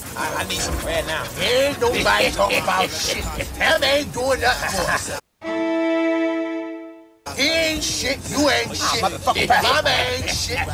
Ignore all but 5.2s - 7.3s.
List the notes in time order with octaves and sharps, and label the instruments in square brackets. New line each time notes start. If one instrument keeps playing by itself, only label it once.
[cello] E4 A4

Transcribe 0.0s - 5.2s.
I, I need some bread now. Ain't nobody talking about shit. Him ain't doing nothing for us.